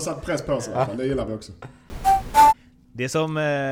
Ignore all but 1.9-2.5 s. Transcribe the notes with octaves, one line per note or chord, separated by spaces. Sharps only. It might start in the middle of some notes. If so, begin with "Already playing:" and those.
G5
A5